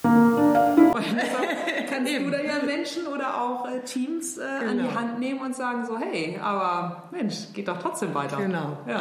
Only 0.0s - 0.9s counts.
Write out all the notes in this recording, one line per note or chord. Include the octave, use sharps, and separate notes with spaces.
A#3
D4
F5
E4